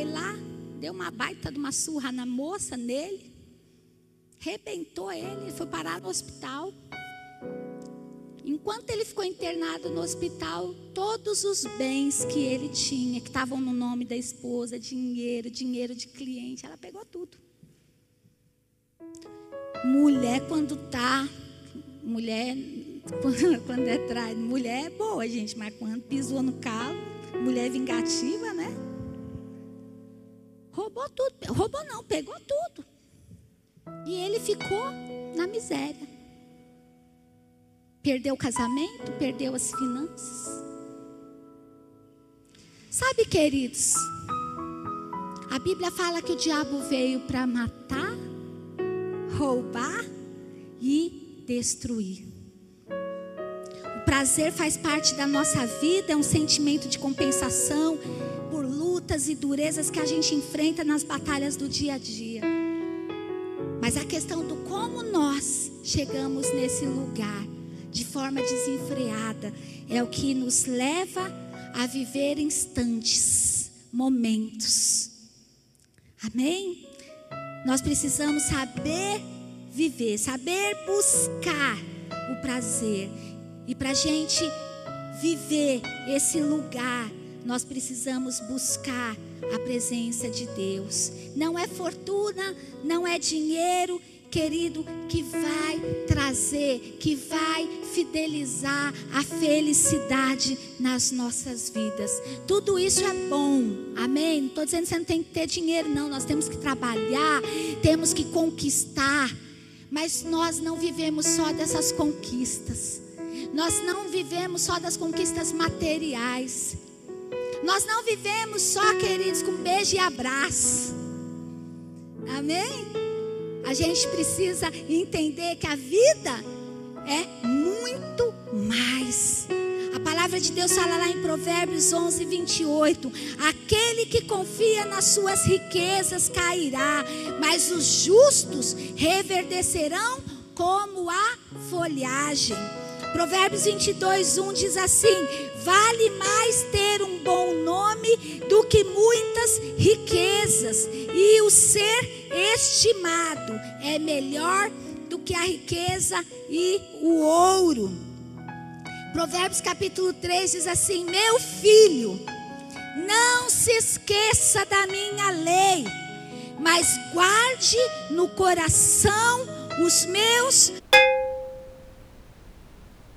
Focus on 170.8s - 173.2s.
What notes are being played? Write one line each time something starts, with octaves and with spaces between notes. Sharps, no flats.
C5 G#5 G#6 C7 D#7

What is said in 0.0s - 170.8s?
lá, deu uma baita de uma surra na moça, nele. Rebentou ele, foi parar no hospital. Enquanto ele ficou internado no hospital, todos os bens que ele tinha, que estavam no nome da esposa, dinheiro, dinheiro de cliente, ela pegou tudo. Mulher, quando está mulher, quando é tra... mulher é boa, gente, mas quando pisou no calo, mulher vingativa, né? Roubou tudo. Roubou não, pegou tudo. E ele ficou na miséria. Perdeu o casamento, perdeu as finanças. Sabe, queridos, a Bíblia fala que o diabo veio para matar, roubar e destruir. O prazer faz parte da nossa vida, é um sentimento de compensação por lutas e durezas que a gente enfrenta nas batalhas do dia a dia. Mas a questão do como nós chegamos nesse lugar de forma desenfreada é o que nos leva a viver instantes, momentos. Amém? Nós precisamos saber viver, saber buscar o prazer. E para a gente viver esse lugar, nós precisamos buscar a presença de Deus. Não é fortuna, não é dinheiro, querido, que vai trazer, que vai fidelizar a felicidade nas nossas vidas. Tudo isso é bom, amém? Não estou dizendo que você não tem que ter dinheiro, não. Nós temos que trabalhar, temos que conquistar. Mas nós não vivemos só dessas conquistas. Nós não vivemos só das conquistas materiais. Nós não vivemos só, queridos, com beijo e abraço. Amém? A gente precisa entender que a vida é muito mais. A palavra de Deus fala lá em Provérbios 11, 28. Aquele que confia nas suas riquezas cairá, mas os justos reverdecerão como a folhagem. Provérbios 22, 1 diz assim: Vale mais ter um bom nome do que muitas riquezas, e o ser estimado é melhor do que a riqueza e o ouro. Provérbios capítulo 3 diz assim: Meu filho, não se esqueça da minha lei, mas guarde no coração os meus